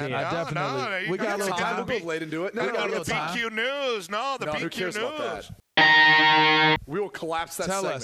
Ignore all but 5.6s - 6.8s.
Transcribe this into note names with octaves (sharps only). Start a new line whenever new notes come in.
D#3 A#5